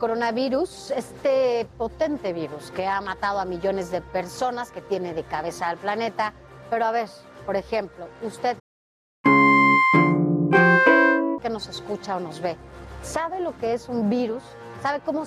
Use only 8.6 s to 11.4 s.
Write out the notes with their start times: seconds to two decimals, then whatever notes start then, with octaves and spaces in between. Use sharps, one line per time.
9.26 C#2 C#3 C6
9.94 E2 D3 F3
10.53 F3 F#4 G4 C5
10.86 C#4 E4 B4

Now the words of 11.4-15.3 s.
que nos escucha o nos ve, ¿sabe lo que es un virus? ¿Sabe cómo